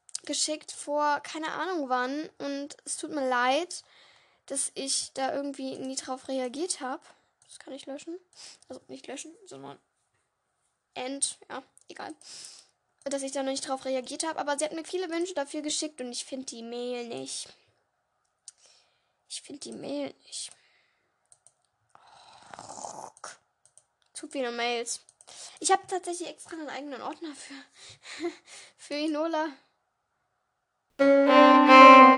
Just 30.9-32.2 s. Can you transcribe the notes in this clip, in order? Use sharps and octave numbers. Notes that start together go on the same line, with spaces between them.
C#4
C4 D4
D4
C4
C#4
B3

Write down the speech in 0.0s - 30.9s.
geschickt vor keine Ahnung wann. Und es tut mir leid, dass ich da irgendwie nie drauf reagiert habe. Das kann ich löschen. Also nicht löschen, sondern end. Ja, egal. Dass ich da noch nicht drauf reagiert habe. Aber sie hat mir viele Wünsche dafür geschickt und ich finde die Mail nicht. Ich finde die Mail nicht. Zu viele Mails. Ich habe tatsächlich extra einen eigenen Ordner für, für Inola.